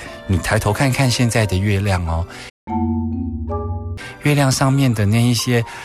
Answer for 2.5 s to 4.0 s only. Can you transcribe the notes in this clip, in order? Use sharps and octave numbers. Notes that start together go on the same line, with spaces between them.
F2 A3 A#3 E4 F#5 A5
D2 C4
F#2 G#4 D5 G#5 D6